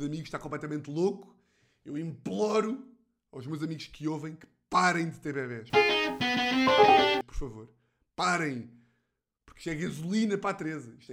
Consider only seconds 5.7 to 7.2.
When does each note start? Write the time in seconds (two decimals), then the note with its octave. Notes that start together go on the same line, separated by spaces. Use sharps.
5.74 F4 G#4 G#5
5.89 D#4
6.21 B3
6.37 B3
6.52 C4
6.67 D4 C5 C6
6.78 G#4 G#5
6.84 D#4 G4 G5
6.98 D4 G4 G5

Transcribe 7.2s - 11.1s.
por favor. Parem! Porque isto é gasolina para a Teresa. Isto